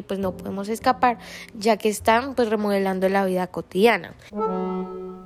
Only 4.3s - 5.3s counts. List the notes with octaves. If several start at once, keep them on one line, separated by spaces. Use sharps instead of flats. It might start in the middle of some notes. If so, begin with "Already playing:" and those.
G#3
A4
F#3